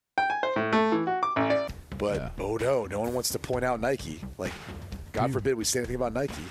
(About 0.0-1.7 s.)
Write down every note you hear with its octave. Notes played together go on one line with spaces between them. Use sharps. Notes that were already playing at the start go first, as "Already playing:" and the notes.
G5
G#5
C5
A2
A3
E3
F#4
D6
A1
D5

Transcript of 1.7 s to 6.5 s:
But oh no, no one wants to point out Nike. Like, God forbid we say anything about Nike.